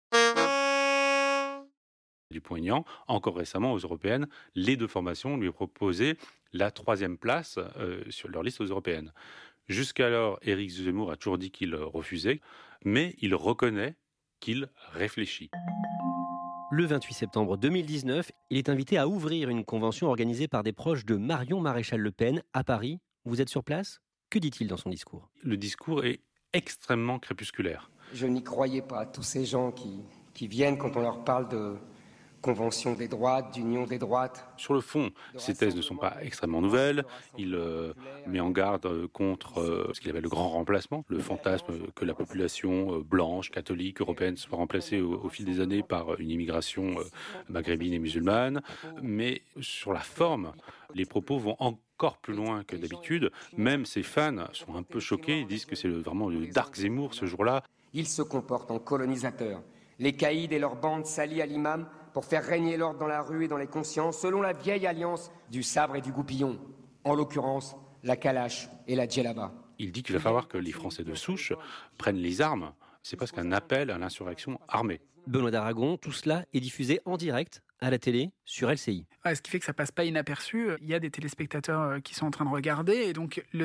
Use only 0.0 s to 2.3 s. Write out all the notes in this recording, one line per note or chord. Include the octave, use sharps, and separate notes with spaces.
A#3
E3 A#3 C#4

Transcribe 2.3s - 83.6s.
Dupont-Aignan. Encore récemment, aux européennes, les deux formations lui proposaient la troisième place euh, sur leur liste aux européennes. Jusqu'alors, Éric Zemmour a toujours dit qu'il refusait, mais il reconnaît qu'il réfléchit. Le 28 septembre 2019, il est invité à ouvrir une convention organisée par des proches de Marion Maréchal Le Pen à Paris. Vous êtes sur place? Que dit-il dans son discours? Le discours est extrêmement crépusculaire. Je n'y croyais pas, tous ces gens qui, qui viennent quand on leur parle de, convention des droites, d'union des droites. Sur le fond, ces thèses ne sont pas extrêmement nouvelles. Il euh, met en garde euh, contre euh, ce qu'il appelle le grand remplacement, le fantasme que la population blanche, catholique, européenne soit remplacée au, fil des années par une immigration maghrébine et musulmane. Mais sur la forme, les propos vont encore plus loin que d'habitude. Même ses fans sont un peu choqués. Ils disent que c'est vraiment le Dark Zemmour ce jour-là. Il se comporte en colonisateur. Les caïds et leurs bandes s'allient à l'imam pour faire régner l'ordre dans la rue et dans les consciences, selon la vieille alliance du sabre et du goupillon, en l'occurrence la calache et la djellaba. Il dit qu'il va falloir que les Français de souche prennent les armes. C'est presque un appel à l'insurrection armée. Benoît d'Aragon, tout cela est diffusé en direct à la télé sur LCI. ce qui fait que ça passe pas inaperçu. Il y a des téléspectateurs euh, qui sont en train de regarder et donc le